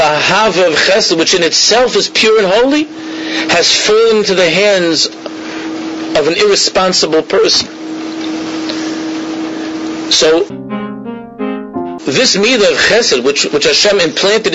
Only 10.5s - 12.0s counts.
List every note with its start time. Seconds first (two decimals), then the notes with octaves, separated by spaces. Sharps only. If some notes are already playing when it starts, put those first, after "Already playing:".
Already playing: C3 G3 C#4
10.69 G#3 C4
11.04 A#3
11.38 G#3 C4
11.74 F3 C4 F4